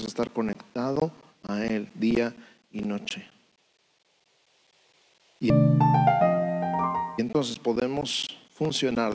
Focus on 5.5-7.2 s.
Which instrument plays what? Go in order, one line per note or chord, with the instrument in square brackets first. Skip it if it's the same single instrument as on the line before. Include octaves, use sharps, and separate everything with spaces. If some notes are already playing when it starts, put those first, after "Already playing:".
Already playing: [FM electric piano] C3 D#3 A3 D4 [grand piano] D5
[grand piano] A5
G5
F5
[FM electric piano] F3 C4 F4 [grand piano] D#5
[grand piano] G5
A#5
D6
C6
A#5